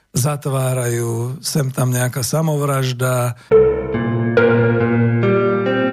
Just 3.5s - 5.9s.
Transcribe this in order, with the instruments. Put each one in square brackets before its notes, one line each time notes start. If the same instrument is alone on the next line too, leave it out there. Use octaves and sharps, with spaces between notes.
[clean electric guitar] C2 [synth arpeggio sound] A4
[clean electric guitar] A#2
[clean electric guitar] A#2 [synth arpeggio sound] A#4
[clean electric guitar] A#2
G3
C4